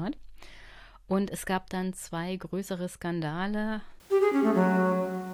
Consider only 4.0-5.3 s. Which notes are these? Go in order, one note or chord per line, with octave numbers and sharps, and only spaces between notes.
G4
G#4
C#4
A3
F#3